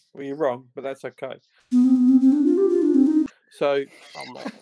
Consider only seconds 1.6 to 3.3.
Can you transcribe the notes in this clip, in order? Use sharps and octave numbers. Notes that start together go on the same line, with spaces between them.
B3
C4
B3
C4
C4
D4
F4
G4
F4
D4
C4
D#4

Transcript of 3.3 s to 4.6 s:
So I'm not.